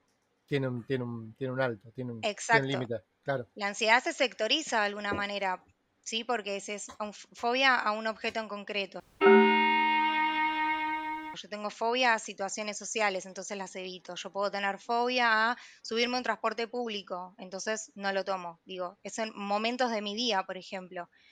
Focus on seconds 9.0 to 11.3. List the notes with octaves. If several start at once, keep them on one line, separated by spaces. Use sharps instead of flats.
A3 D#4 G4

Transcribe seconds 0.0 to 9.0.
tiene un, tiene un, tiene un alto, tiene un, límite. Claro. La ansiedad se sectoriza de alguna manera. ¿sí? Porque es, es fobia a un objeto en concreto.